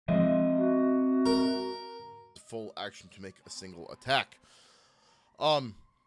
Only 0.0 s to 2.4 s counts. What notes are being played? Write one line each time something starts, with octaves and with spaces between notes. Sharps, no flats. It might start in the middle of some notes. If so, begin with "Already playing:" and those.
F3 G#3 C4 D#5 E5
F#4
A#4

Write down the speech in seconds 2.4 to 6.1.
a full action to make a single attack. Um,